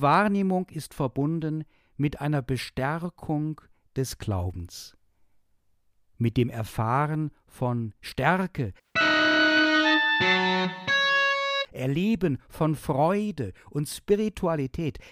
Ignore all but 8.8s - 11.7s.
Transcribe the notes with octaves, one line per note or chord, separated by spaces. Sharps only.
D#4 E5 F#6
A5
F#3
C#5 G#6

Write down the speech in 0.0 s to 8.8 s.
Wahrnehmung ist verbunden mit einer Bestärkung des Glaubens mit dem Erfahren von Stärke,